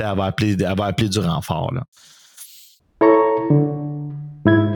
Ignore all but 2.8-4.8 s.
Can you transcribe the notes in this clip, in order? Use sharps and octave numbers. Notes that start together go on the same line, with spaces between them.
E4 A4 C#5 A#5 C#6
D3
G#2 E4 G#6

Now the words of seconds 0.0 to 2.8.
Elle va appeler, du renfort.